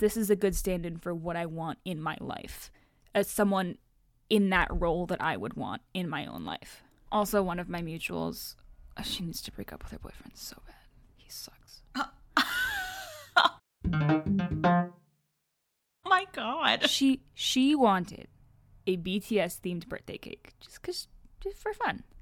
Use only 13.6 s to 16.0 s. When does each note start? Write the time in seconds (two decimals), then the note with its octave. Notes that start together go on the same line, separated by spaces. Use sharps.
13.84 F3
13.93 D#3
14.00 D3
14.09 D#3
14.26 G3
14.39 F3
14.51 D#3
14.64 F3